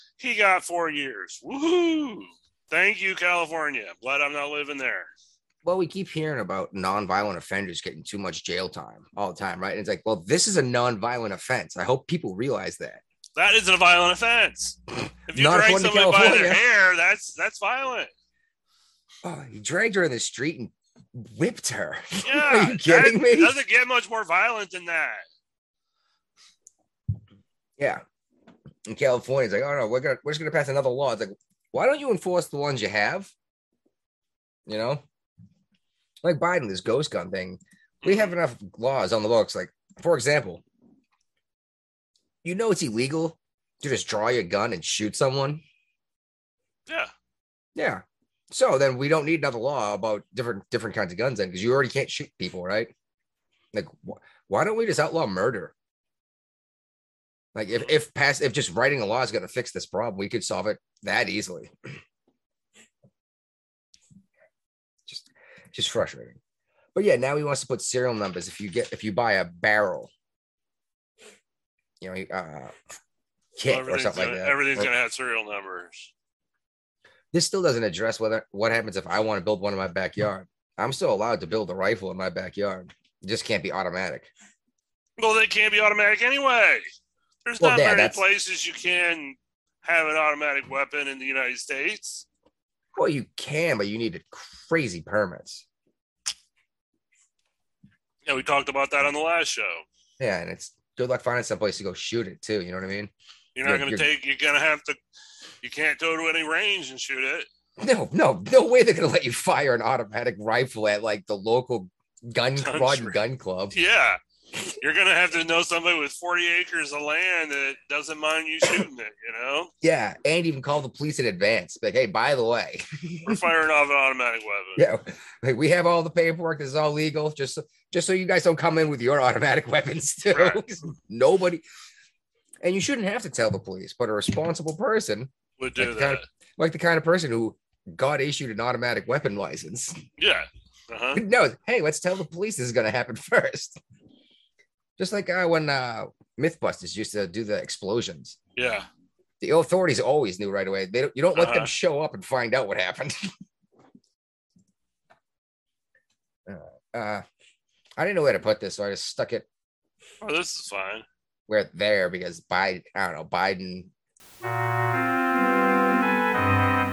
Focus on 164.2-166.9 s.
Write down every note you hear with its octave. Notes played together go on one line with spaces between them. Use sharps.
A#2 F#4
C4 F4
G3 B3
A4 B4 G#5
G2 B3 C4 D#5